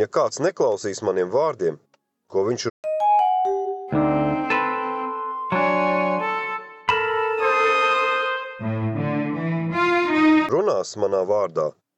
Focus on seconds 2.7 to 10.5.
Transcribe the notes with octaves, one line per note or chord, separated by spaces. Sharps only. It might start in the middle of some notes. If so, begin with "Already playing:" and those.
D#5
G#5
F#5
G4
D2 D3 C4 D#4
A4 B4 C6
F#3 D4 C#5 G#5
A4
A4 A#4 A5 B5
C5 D#6
A2
D3
E3
F4
D#4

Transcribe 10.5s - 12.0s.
runās manā vārdā,